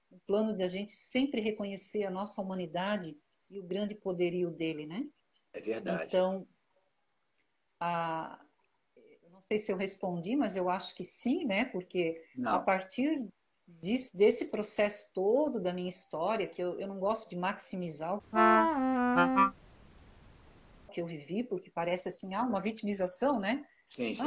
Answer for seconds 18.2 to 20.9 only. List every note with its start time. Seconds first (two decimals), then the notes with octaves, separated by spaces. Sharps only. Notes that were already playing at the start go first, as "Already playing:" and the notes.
18.36 A3 F4
18.56 E4
18.77 C4
18.96 B3
19.16 F3 C4
19.37 G3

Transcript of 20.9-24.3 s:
que eu vivi, porque parece assim, ah, uma vitimização, né? Sim, sim.